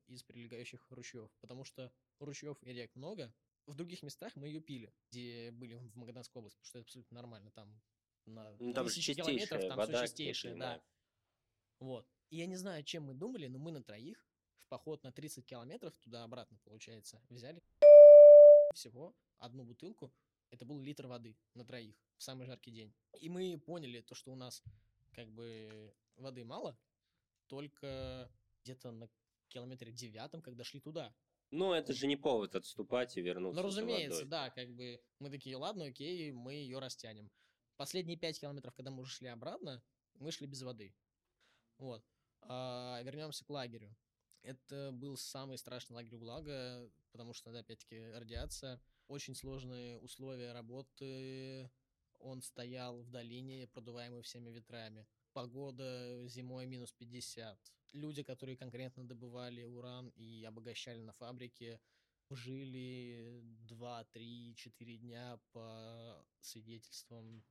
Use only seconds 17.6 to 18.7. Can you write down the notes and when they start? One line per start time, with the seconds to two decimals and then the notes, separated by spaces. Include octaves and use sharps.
17.82 D5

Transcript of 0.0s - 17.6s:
из прилегающих ручьев», потому что ручьев и рек много. В других местах мы ее пили, где были в Магаданской области, потому что это абсолютно нормально. Там на ну, там тысячи километров там вода, все чистейшее, да. Вот. И я не знаю, чем мы думали, но мы на троих в поход на 30 километров туда-обратно, получается, взяли